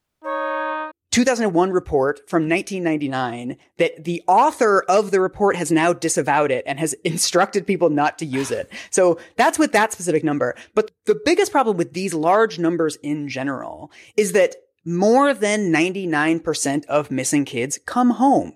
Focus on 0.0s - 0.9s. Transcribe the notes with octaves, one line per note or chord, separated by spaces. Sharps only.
D#4 C#5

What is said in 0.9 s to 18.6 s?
2001 report from 1999 that the author of the report has now disavowed it and has instructed people not to use it. So that's with that specific number. But the biggest problem with these large numbers in general is that more than 99% of missing kids come home.